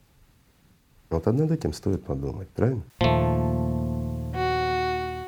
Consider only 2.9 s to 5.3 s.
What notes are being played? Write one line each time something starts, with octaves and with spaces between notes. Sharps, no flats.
D#2 A#2 F3 A3
F#4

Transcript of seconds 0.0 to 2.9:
Вот над этим стоит подумать, правильно?